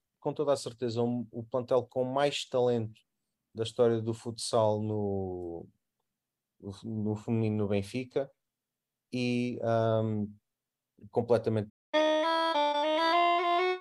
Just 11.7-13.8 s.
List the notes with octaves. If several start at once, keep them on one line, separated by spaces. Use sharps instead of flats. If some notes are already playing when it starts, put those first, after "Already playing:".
D#4
E4
D4
D4
D#4
E4
F4
F#4
F4
F#4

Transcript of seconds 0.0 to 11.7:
com toda a certeza um, o plantel com mais talento da história do futsal no, no feminino no Benfica e um, completamente